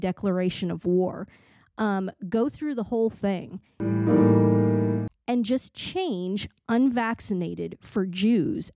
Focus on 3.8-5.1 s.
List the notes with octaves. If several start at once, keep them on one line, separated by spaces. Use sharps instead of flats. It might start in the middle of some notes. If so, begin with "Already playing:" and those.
Already playing: A2 E3 G3
A2 E3 G3 A#3 D#4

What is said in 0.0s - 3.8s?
declaration of war, um, go through the whole thing